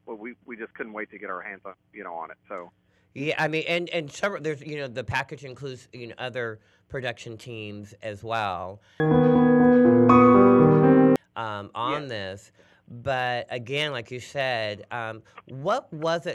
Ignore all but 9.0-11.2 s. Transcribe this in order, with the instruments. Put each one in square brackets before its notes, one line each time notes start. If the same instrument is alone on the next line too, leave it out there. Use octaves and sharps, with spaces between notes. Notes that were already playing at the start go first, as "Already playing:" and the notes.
Already playing: [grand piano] D#3 G#6
B3
B3
B3
A#2
B3 C#6 D#6
G3
D#3
C4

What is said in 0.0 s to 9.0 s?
Well, we we just couldn't wait to get our hands on you know on it. So Yeah, I mean, and and several. There's you know the package includes you know other production teams as well